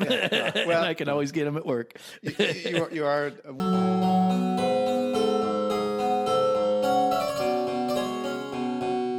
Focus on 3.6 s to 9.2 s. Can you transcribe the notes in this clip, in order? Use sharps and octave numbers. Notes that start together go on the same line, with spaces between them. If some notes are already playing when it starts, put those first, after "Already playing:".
Already playing: F#3 A4
A2
F#3
B3
G#2 B4
B3
G#2 A4
G#2
G#2 G#4
B3
G#2 A4
G#2
C#4 F#5
C#4 E5
D5
C#5
B2 D5
B2
D5
G#3 C#5
C#4
B2
B2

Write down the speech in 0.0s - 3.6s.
well, I can always get them at work. you, are, you are